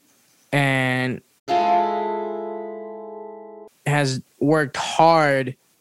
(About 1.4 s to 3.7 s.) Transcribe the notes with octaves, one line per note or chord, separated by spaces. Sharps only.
G#3 E4 F4 G#4 A4